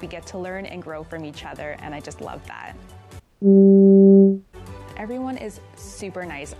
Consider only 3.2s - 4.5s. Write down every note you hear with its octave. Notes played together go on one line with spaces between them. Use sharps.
G3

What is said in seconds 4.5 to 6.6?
Everyone is super nice.